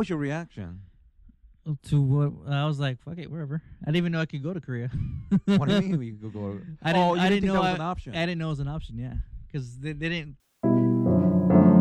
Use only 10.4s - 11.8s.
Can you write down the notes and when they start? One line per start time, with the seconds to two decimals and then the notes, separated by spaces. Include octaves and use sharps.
10.63 B2 G3 E4
11.06 F#2 D3 F3
11.50 F#2 D3 F3 A3